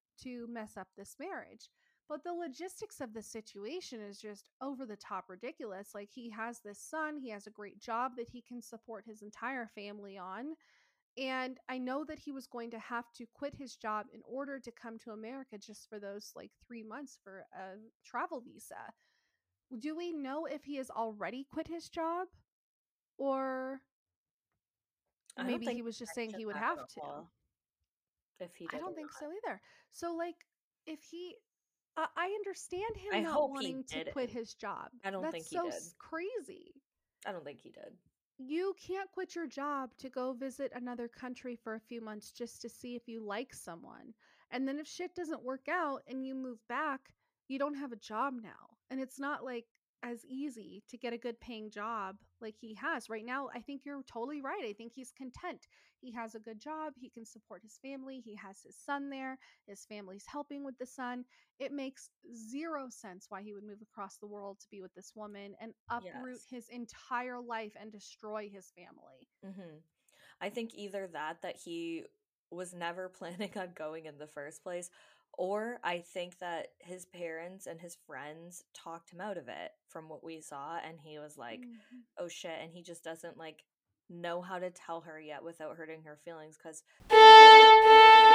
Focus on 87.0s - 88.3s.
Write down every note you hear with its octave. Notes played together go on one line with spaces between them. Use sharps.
A4
A4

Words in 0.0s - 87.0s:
to mess up this marriage. But the logistics of the situation is just over the top ridiculous. Like he has this son, he has a great job that he can support his entire family on. And I know that he was going to have to quit his job in order to come to America just for those like three months for a travel visa. Do we know if he has already quit his job? Or maybe he was just saying he would have to? if he I don't think so either. So, like, if he, I I understand him I not wanting to quit his job. I don't That's think he so did. crazy. I don't think he did. You can't quit your job to go visit another country for a few months just to see if you like someone. And then if shit doesn't work out and you move back, you don't have a job now. And it's not like as easy to get a good paying job like he has right now. I think you're totally right. I think he's content. He has a good job. He can support his family. He has his son there. His family's helping with the son. It makes zero sense why he would move across the world to be with this woman and uproot Yes. his entire life and destroy his family. hmm I think either that that he was never planning on going in the first place, or I think that his parents and his friends talked him out of it from what we saw, and he was like, Mhm. "Oh shit," and he just doesn't like know how to tell her yet without hurting her feelings because